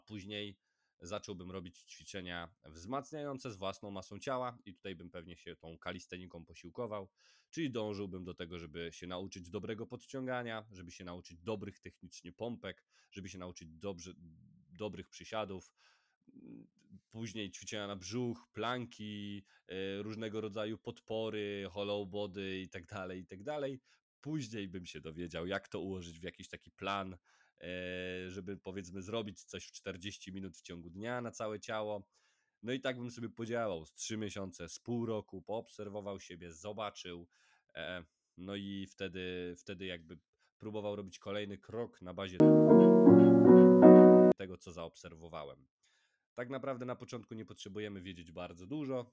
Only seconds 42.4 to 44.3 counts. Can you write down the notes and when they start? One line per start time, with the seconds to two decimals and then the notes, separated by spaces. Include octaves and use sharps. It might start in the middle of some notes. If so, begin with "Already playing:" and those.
Already playing: D#3 A#3 D#4 F#4
42.67 F#3 A#3 E4
43.06 A#2 F#3 C#4
43.45 F#3 B3 F#4
43.82 F#3 B3 D#4 F#4